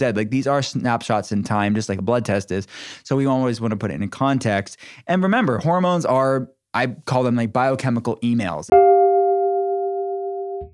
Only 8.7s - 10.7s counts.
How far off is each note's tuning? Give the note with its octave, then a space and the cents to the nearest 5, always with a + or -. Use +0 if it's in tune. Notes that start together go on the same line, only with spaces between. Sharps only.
G4 +0 F5 +15